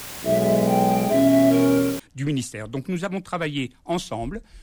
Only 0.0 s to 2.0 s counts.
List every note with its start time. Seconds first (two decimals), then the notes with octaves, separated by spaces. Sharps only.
0.23 B1 B2 G#3 E5
0.66 G5
1.09 E2 B2 G3 C#4 E5
1.29 E5
1.50 A#4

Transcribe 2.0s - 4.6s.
du ministère. Donc nous avons travaillé ensemble.